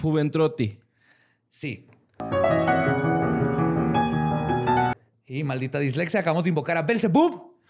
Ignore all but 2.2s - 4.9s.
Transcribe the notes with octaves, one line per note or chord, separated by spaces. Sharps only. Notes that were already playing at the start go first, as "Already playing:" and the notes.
Already playing: A1
F#2 C#5
E5
E3 D#5
G#1 F#5
C#3
E3
D#2
C#3
E3
D#2
D#2 G#5
D#3
E1
B2 G#5
B1 A5
F#5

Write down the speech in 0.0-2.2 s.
Fuventrotti. sí.